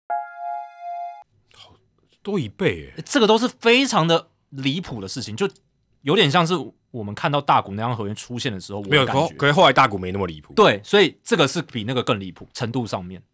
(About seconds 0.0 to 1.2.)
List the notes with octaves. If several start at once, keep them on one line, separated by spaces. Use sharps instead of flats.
F5 G#5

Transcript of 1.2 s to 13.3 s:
好多一倍诶，这个都是非常的离谱的事情，就有点像是我们看到大股那张合约出现的时候，我没有，可可是后来大股没那么离谱。对，所以这个是比那个更离谱程度上面。